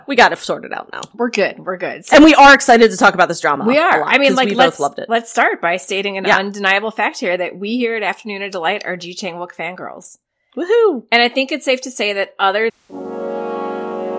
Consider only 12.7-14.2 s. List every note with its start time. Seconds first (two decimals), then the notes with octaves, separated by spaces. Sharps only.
12.92 G#2 F#3 A#3 C#4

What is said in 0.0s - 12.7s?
we got it sorted out now, we're good. We're good. So and we are excited to talk about this drama. we are. lot, I mean, like we let's both loved it. let's start by stating an Yeah. undeniable fact here that we here at Afternoona Delight are Ji Chang Wook fangirls. Woohoo! And I think it's safe to say that other